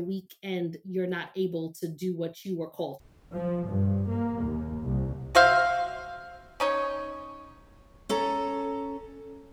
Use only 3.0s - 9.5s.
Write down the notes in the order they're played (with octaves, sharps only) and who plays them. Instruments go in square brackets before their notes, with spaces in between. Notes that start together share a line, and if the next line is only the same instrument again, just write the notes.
[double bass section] F3
G2
A#3
D#2
C2
[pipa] F#4 C5 E5 F5
C#4 D#4 C#5
[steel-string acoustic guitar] C#4 A4 A#5